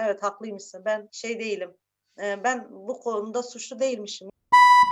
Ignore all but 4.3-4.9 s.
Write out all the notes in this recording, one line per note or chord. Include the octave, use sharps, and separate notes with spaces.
B5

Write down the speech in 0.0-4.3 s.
Evet haklıymışsın. Ben şey değilim. E, ben bu konuda suçlu değilmişim.